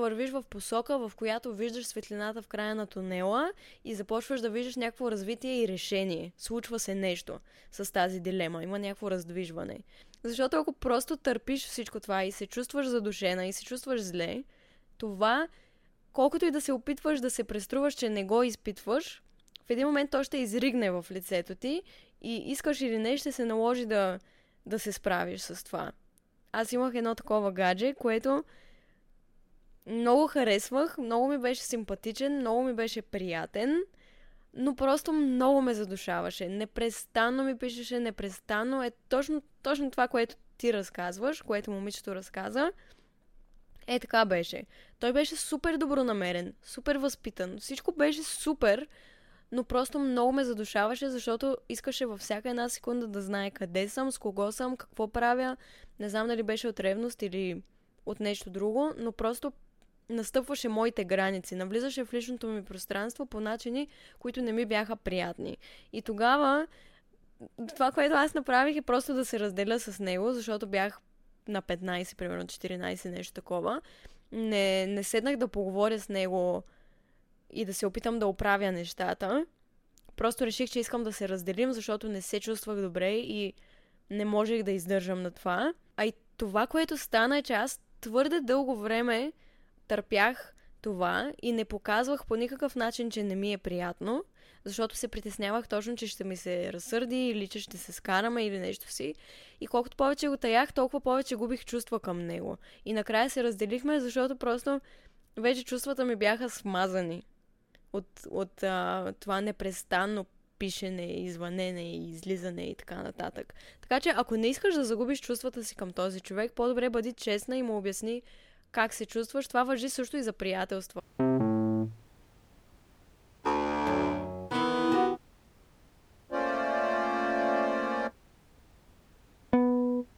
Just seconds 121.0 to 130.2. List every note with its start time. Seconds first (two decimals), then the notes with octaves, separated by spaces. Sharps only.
121.19 C3
121.40 A2
123.46 D2
123.87 F#2
124.51 D#3 E3 B3 E4
124.92 F#4 G4
126.32 A3 A#3 C#4 F4 C5 D5
129.53 B3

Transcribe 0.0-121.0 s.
вървиш в посока, в която виждаш светлината в края на тунела и започваш да виждаш някакво развитие и решение. Случва се нещо с тази дилема, има някакво раздвижване. Защото ако просто търпиш всичко това и се чувстваш задушена и се чувстваш зле, това, колкото и да се опитваш да се преструваш, че не го изпитваш, в един момент то ще изригне в лицето ти и искаш или не, ще се наложи да, да се справиш с това. Аз имах едно такова гадже, което много харесвах, много ми беше симпатичен, много ми беше приятен, но просто много ме задушаваше. Непрестанно ми пишеше, непрестанно е точно, точно това, което ти разказваш, което момичето разказа. Е, така беше. Той беше супер добронамерен, супер възпитан. Всичко беше супер, но просто много ме задушаваше, защото искаше във всяка една секунда да знае къде съм, с кого съм, какво правя. Не знам дали беше от ревност или от нещо друго, но просто настъпваше моите граници, навлизаше в личното ми пространство по начини, които не ми бяха приятни. И тогава това, което аз направих е просто да се разделя с него, защото бях на 15, примерно 14, нещо такова. Не, не седнах да поговоря с него и да се опитам да оправя нещата. Просто реших, че искам да се разделим, защото не се чувствах добре и не можех да издържам на това. А и това, което стана е, че аз твърде дълго време търпях това и не показвах по никакъв начин, че не ми е приятно, защото се притеснявах точно, че ще ми се разсърди или че ще се скараме или нещо си. И колкото повече го таях, толкова повече губих чувства към него. И накрая се разделихме, защото просто вече чувствата ми бяха смазани от, от а, това непрестанно пишене, извънене и излизане и така нататък. Така че, ако не искаш да загубиш чувствата си към този човек, по-добре бъди честна и му обясни как се чувстваш. Това въжи също и за приятелство.